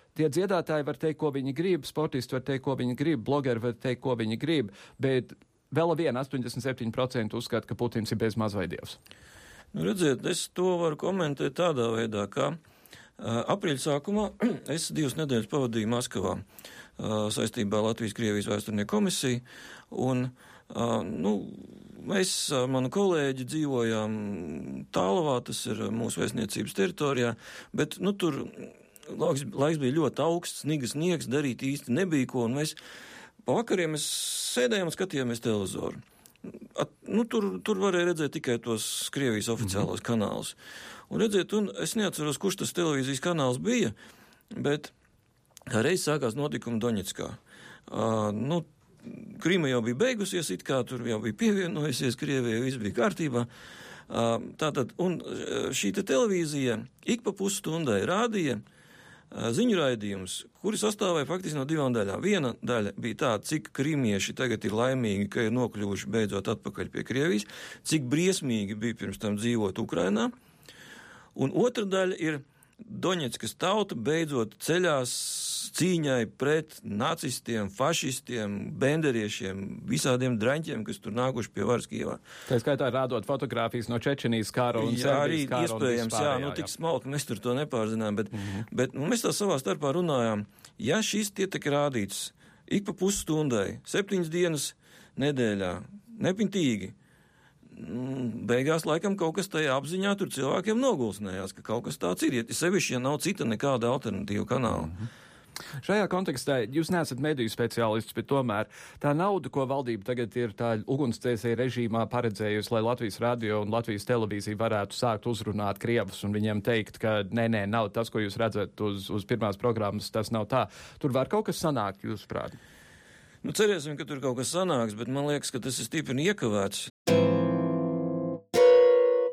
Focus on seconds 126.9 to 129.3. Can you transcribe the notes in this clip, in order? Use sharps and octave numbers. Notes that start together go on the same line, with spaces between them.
D#2 G#2 E3 F3 C4 E5
F4 A#4 B4 C#5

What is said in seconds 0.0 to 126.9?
tie dziedātāji var teikt, ko viņi grib, sportisti var teikt, ko viņi grib, blogeri var teikt, ko viņi grib, bet vēl viena 87% uzskata, ka Putins ir bez mazvaidievs. Nu, redziet, es to varu komentēt tādā veidā, ka uh, aprīļa sākumā es divas nedēļas pavadīju Maskavā uh, saistībā Latvijas-Krievijas vēsturnieku komisiju, un uh, nu, mēs, mani kolēģi, dzīvojām tālavā, tas ir mūsu vēstniecības teritorijā, bet nu, tur laiks, laiks bija ļoti augsts, snigas sniegs, darīt īsti nebija ko, un mēs pa vakariem mēs sēdējām un skatījāmies televizoru. At, nu, tur, tur varēja redzēt tikai tos Krievijas oficiālos mm -hmm. kanālus. Un redziet, un es neatceros, kurš tas televīzijas kanāls bija, bet reiz sākās notikumi Doņetskā. Uh, nu, Krīma jau bija beigusies, it kā tur jau bija pievienojusies Krievijai, viss bija kārtībā. Tātad, un šī te televīzija ik pa pusstundai rādīja ziņu raidījums, kuri sastāvēja faktiski no divām daļām. Viena daļa bija tāda, cik krimieši tagad ir laimīgi, ka ir nokļuvuši beidzot atpakaļ pie Krievijas, cik briesmīgi bija pirms tam dzīvot Ukrainā, un otra daļa ir Doņetskas tauta beidzot ceļās cīņai pret nacistiem, fašistiem, benderiešiem, visādiem draņķiem, kas tur nākuši pie varas Kievā. Tā skaitā rādot fotogrāfijas no Čečenijas kara un jā, arī iespējams, jā, nu tik smalki mēs tur to nepārzinām, bet, mm -hmm. bet nu, mēs tā savā starpā runājām, ja šis tie tiek rādīts ik pa pusstundai, septiņas dienas nedēļā, nepintīgi, beigās laikam kaut kas tajā apziņā tur cilvēkiem nogulsnējās, ka kaut kas tāds ir, ja sevišķi, ja nav cita nekāda alternatīva kanāla. Mm -hmm. Šajā kontekstā jūs neesat mediju speciālists, bet tomēr tā nauda, ko valdība tagad ir tā ugunsdzēsēja režīmā paredzējusi, lai Latvijas radio un Latvijas televīzija varētu sākt uzrunāt Krievus un viņiem teikt, ka nē, nē, nav tas, ko jūs redzat uz, uz pirmās programmas, tas nav tā. Tur var kaut kas sanākt, jūsuprāt? Nu, cerēsim, ka tur kaut kas sanāks, bet man liekas, ka tas ir stipri iekavēts.